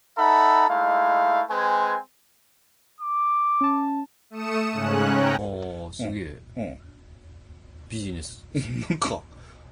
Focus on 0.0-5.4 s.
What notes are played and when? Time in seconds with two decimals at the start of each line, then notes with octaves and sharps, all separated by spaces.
0.18 D#4 A4 E5 F#5 A#5 B5
0.69 G#3 A3 D#4 E4 F5
1.50 G#3 C4 B4 G#5
3.01 D6
3.61 C#4 A5
4.30 A3 D#6 C#7 E7
4.72 G#2 C#3 C#4 F#6
5.08 C#4 G5 A#5